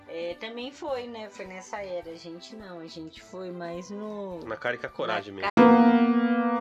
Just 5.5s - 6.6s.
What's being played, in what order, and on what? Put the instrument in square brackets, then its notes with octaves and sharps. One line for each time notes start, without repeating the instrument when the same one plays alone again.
[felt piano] A#3 B3